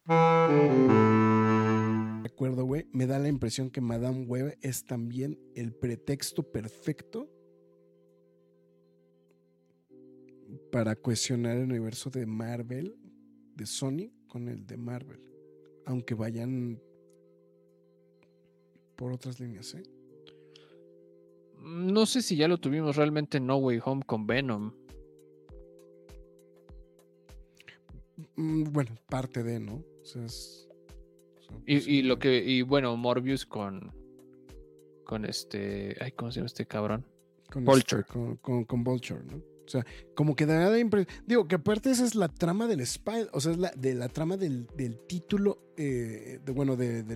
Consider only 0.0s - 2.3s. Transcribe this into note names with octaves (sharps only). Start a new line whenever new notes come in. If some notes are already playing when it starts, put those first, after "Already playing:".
E3
D3
C3
A2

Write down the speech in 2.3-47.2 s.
acuerdo, güey, me da la impresión que Madame Web es también el pretexto perfecto para cuestionar el universo de Marvel, de Sony, con el de Marvel. Aunque vayan por otras líneas, ¿eh? No sé si ya lo tuvimos realmente No Way Home con Venom. Mm, bueno, parte de, ¿no? O sea, es sea, Y, pues, y lo que, y bueno, Morbius con. Con este. Ay, ¿cómo se llama este cabrón? con Vulture. este, con, con, con Vulture, ¿no? O sea, como que da la impresión. Digo, que aparte esa es la trama del Spider. O sea, es la, de la trama del, del título. eh, de, bueno, de, de